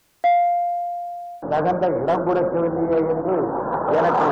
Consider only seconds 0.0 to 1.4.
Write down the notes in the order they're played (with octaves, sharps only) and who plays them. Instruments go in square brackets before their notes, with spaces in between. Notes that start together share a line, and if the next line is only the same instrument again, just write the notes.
[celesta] F5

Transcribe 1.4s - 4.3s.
தகுந்த இடம் கொடுக்கவில்லையே என்று எனக்கு